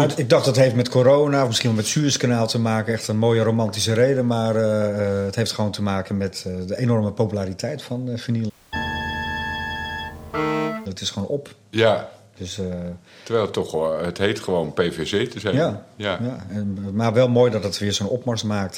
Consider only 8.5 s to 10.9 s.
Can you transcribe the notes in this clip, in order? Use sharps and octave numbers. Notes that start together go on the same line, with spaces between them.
F1 D#2 A5 G#6
D#3 A3 E5 D6 F6 C7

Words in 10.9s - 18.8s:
Het is gewoon op. Ja. Dus, Terwijl het toch het heet gewoon PVC te zijn. Ja, ja. ja. En, maar wel mooi dat het weer zo'n opmars maakt.